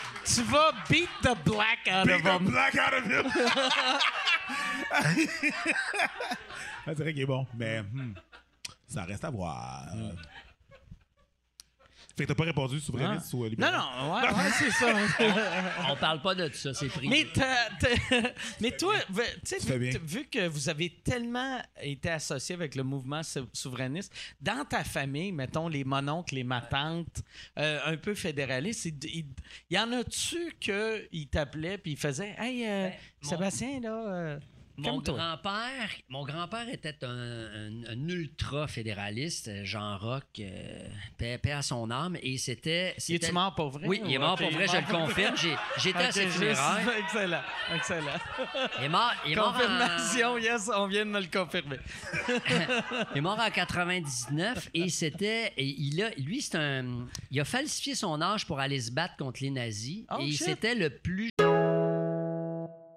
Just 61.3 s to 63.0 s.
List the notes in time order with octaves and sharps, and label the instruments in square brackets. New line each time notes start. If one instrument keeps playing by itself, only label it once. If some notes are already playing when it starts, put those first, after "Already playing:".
[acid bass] E3 [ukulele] G#4 C#5